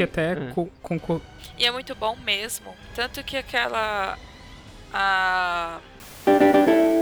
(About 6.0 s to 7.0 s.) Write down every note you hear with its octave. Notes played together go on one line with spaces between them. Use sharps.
D4 G4
D4 G4
D4 G4
E4 A4